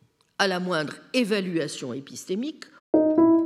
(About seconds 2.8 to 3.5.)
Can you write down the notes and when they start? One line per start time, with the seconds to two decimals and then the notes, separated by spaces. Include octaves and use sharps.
2.94 D#4
3.18 E4